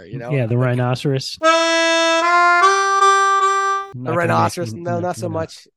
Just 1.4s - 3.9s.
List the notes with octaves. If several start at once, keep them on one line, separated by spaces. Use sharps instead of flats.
E4
F4
G4
G4
G4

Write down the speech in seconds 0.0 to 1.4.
You know? Yeah. The like, rhinoceros.